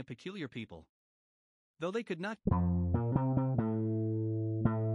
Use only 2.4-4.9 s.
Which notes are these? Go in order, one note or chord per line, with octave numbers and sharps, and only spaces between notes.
G3
F2 F3
A#2 A#3
C3 C4
C3 C4
A2 A3
A2 A3